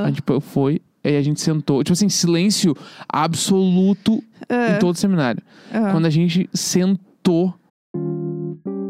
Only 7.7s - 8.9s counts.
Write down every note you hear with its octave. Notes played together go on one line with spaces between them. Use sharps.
D#3 G3 C#4 F4
G3 C#4 G4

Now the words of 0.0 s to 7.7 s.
A gente foi, aí a gente sentou. Tipo assim, silêncio absoluto em todo o seminário. Aham. Quando a gente sentou